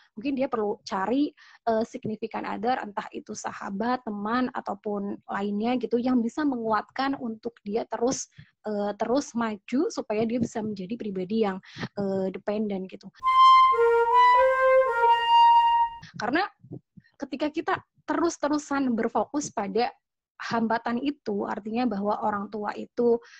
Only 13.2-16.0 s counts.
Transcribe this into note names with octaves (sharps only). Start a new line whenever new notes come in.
C6
A#4
B5
C5
A#4
A#5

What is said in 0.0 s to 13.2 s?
Mungkin dia perlu cari uh, signifikan other entah itu sahabat, teman ataupun lainnya gitu yang bisa menguatkan untuk dia terus uh, terus maju supaya dia bisa menjadi pribadi yang uh, dependen gitu.